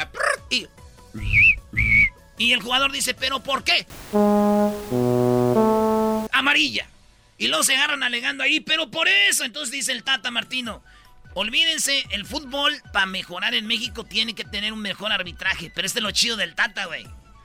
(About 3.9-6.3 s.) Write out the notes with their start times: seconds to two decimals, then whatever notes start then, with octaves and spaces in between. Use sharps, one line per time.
4.14 G#3
4.92 B2
5.56 A3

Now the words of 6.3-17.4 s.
Amarilla. Y luego se agarran alegando ahí, pero por eso. Entonces dice el Tata Martino, olvídense, el fútbol para mejorar en México tiene que tener un mejor arbitraje. Pero este es lo chido del Tata, güey.